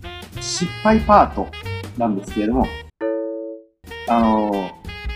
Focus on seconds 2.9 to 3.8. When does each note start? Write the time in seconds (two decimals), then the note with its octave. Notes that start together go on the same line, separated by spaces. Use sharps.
3.01 E4 A4 C#5